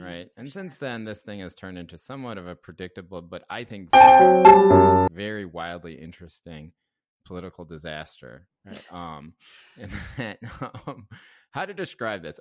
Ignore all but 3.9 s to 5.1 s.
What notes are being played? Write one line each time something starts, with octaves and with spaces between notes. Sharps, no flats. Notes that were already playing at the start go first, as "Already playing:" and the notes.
C4 G5
A5
G5
F#3
G3 A5
F#2